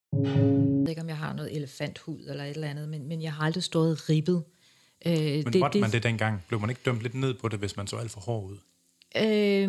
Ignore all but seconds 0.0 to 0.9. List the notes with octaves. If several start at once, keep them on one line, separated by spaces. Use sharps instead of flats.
C#3
C#3
C#3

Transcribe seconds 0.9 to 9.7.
ikke, om jeg har noget elefanthud eller et eller andet, men, men jeg har aldrig stået ribbet. Øh, Men det, måtte man det dengang? Blev man ikke dømt lidt ned på det, hvis man så alt for hård ud? Øh,